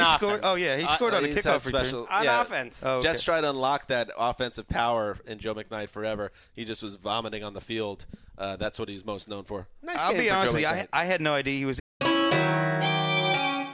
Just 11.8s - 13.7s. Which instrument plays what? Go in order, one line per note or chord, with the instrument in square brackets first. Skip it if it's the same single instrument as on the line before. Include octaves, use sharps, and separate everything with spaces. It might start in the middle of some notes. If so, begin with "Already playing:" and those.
[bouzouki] C#4 E4
D#3 F#3 E4
[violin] G5 D6
[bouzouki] C#4